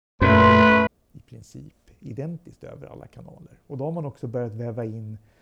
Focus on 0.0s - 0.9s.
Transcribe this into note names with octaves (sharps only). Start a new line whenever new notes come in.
F#2 A#2 A3 B4 C6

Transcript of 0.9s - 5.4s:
i princip identiskt över alla kanaler. Och då har man också börjat väva in